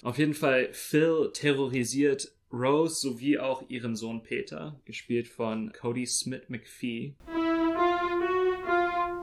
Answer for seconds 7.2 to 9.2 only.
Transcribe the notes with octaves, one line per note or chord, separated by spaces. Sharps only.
E4
F4
F#4
F4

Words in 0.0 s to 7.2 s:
Auf jeden Fall, Phil terrorisiert Rose sowie auch ihren Sohn Peter, gespielt von Cody Smith McPhee.